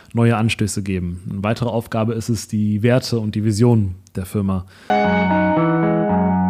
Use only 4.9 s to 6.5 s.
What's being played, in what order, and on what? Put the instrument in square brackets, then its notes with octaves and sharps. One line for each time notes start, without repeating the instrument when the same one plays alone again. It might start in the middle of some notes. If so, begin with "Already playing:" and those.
Already playing: [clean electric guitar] G#3 [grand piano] F#5
[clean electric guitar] F#2
D#4
E3
G#3
F#2